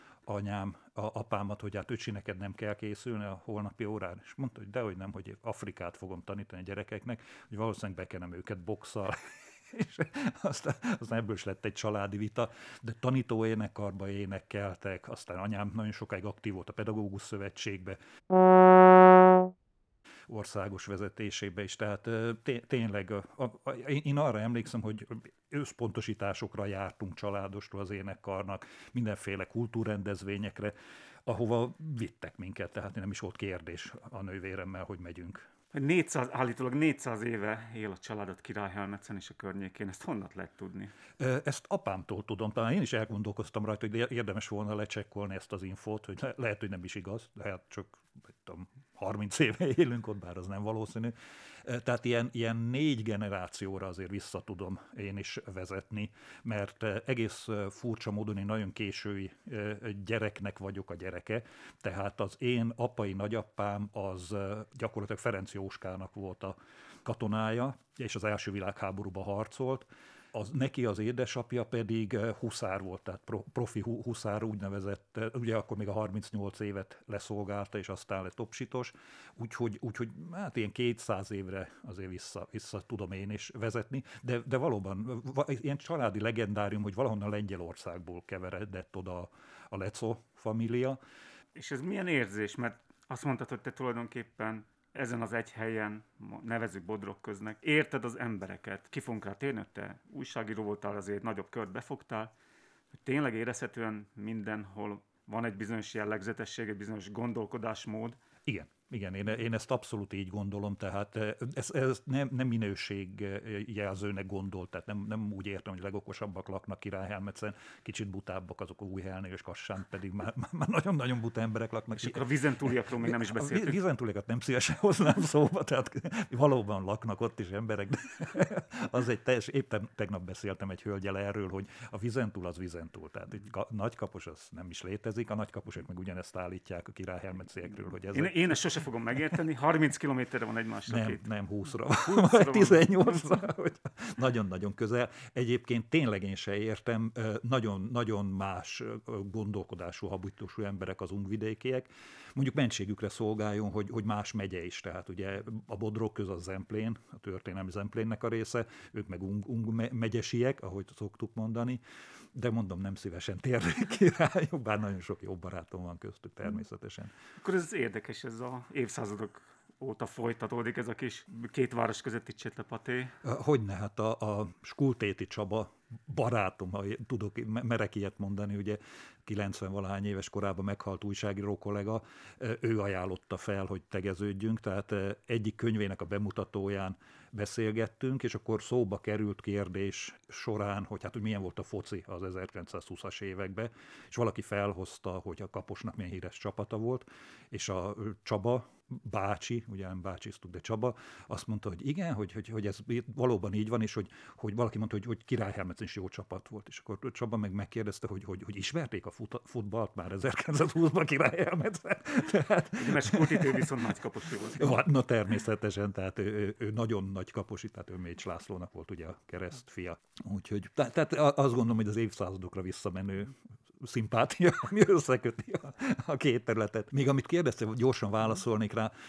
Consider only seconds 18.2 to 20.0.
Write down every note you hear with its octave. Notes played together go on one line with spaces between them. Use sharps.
F#3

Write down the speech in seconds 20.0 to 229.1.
országos vezetésébe is, tehát tényleg a, a, én arra emlékszem, hogy összpontosításokra jártunk családostól az énekarnak, mindenféle kultúrrendezvényekre, ahova vittek minket, tehát nem is volt kérdés a nővéremmel, hogy megyünk. 400, állítólag 400 éve él a családot Királyhelmetszen és a környékén. Ezt honnan lehet tudni? Ezt apámtól tudom. Talán én is elgondolkoztam rajta, hogy érdemes volna lecsekkolni ezt az infót, hogy lehet, hogy nem is igaz, lehet csak tudom, 30 éve élünk ott, bár az nem valószínű. Tehát ilyen, ilyen négy generációra azért vissza tudom én is vezetni, mert egész furcsa módon én nagyon késői gyereknek vagyok a gyereke, tehát az én apai nagyapám az gyakorlatilag Ferenc Jóskának volt a katonája, és az első világháborúban harcolt, az, neki az édesapja pedig eh, huszár volt, tehát profi huszár úgynevezett, eh, ugye akkor még a 38 évet leszolgálta, és aztán lett topsitos, úgyhogy, úgyhogy hát ilyen 200 évre azért vissza, vissza tudom én is vezetni, de, de valóban ilyen családi legendárium, hogy valahonnan Lengyelországból keveredett oda a Leco família. És ez milyen érzés, mert azt mondtad, hogy te tulajdonképpen ezen az egy helyen, nevezük Bodrog köznek, érted az embereket. Ki fogunk rá térni, te újságíró voltál, azért nagyobb kört befogtál, hogy tényleg érezhetően mindenhol van egy bizonyos jellegzetesség, egy bizonyos gondolkodásmód. Igen. Igen, én, én ezt abszolút így gondolom, tehát eh, ez, ez nem, nem minőségjelzőnek gondolt, tehát nem, nem úgy értem, hogy legokosabbak laknak Királyhelmetszen, kicsit butábbak azok Újhelnél és Kassán, pedig már, már nagyon-nagyon buta emberek laknak. És akkor a vizentúliakról még nem is beszéltünk. A vizentúliakat nem szívesen hoznám szóba, tehát valóban laknak ott is emberek, de az egy teljes, éppen tegnap beszéltem egy hölgyel erről, hogy a vizentúl az vizentúl, tehát egy nagykapos az nem is létezik, a nagykaposok meg ugyanezt állítják a Királyhelmetszékről, hogy ez. Én, én ezt sose fogom megérteni. 30 kilométerre van egymásra Nem, két. nem 20-ra, 20-ra vagy van. 18-ra, hogy nagyon-nagyon közel. Egyébként tényleg én se értem, ö, nagyon, nagyon más gondolkodású, habitusú emberek az ungvidékiek. Mondjuk mentségükre szolgáljon, hogy, hogy más megye is, tehát ugye a Bodrog köz a Zemplén, a történelmi Zemplénnek a része, ők meg ung, ung me- megyesiek, ahogy szoktuk mondani, de mondom, nem szívesen térnék ki rájuk, bár nagyon sok jó barátom van köztük természetesen. Akkor ez érdekes, ez a évszázadok óta folytatódik ez a kis két város közötti csetlepaté. Hogyne, hát a, a Skultéti Csaba barátom, ha tudok, me- merek ilyet mondani, ugye 90-valahány éves korában meghalt újságíró kollega, ő ajánlotta fel, hogy tegeződjünk, tehát egyik könyvének a bemutatóján beszélgettünk, és akkor szóba került kérdés során, hogy hát hogy milyen volt a foci az 1920-as években, és valaki felhozta, hogy a Kaposnak milyen híres csapata volt, és a Csaba, bácsi, ugye nem bácsiztuk, de Csaba, azt mondta, hogy igen, hogy, hogy, hogy ez valóban így van, és hogy, hogy valaki mondta, hogy, hogy Királyhelmec is jó csapat volt. És akkor Csaba meg megkérdezte, hogy, hogy, hogy ismerték a fut, futballt már 1920-ban Királyhelmecet. Tehát, Ugye, mert Skultitő viszont nagy kaposi volt. hát, na természetesen, tehát ő, ő, nagyon nagy kaposi, tehát ő Mécs Lászlónak volt ugye a kereszt fia. Úgyhogy, tehát, tehát azt gondolom, hogy az évszázadokra visszamenő szimpátia, ami összeköti a, a két területet. Még amit kérdezte, hogy gyorsan válaszolnék rá,